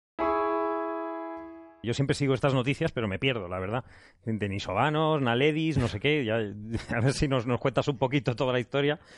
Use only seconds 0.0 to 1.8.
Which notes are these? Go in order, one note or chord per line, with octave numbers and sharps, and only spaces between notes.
E4 G#4 C#6